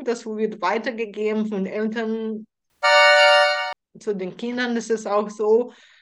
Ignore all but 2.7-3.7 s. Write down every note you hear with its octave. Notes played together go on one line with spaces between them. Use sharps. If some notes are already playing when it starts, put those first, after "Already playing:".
D5 F#5 A#5 F6